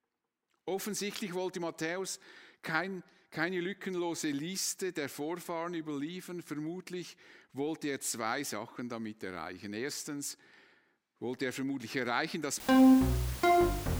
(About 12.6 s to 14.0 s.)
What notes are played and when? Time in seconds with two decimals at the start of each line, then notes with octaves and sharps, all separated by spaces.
12.69 C4
13.01 B1
13.43 F4
13.61 G1
13.86 E1